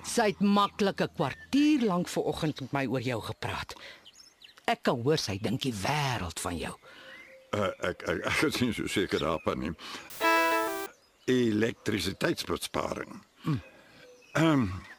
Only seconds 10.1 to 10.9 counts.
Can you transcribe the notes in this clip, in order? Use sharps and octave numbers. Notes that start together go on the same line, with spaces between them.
E4 A4
B4
A4
G4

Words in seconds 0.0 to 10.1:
Sy het maklik 'n kwartier lank vanoggend met my oor jou gepraat. Ek kan hoor sy dink die wêreld van jou. Uh, ek, ek ek is nie so seker daarvan nie.